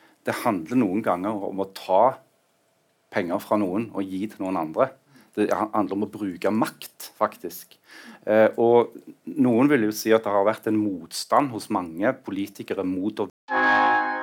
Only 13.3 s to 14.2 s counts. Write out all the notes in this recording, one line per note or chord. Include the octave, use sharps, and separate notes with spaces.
C4 D#4 F#4 G#5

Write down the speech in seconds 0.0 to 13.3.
det handler noen ganger om å ta penger fra noen og gi til noen andre. Det handler om å bruke makt, faktisk. Eh, og Noen vil jo si at det har vært en motstand hos mange politikere mot å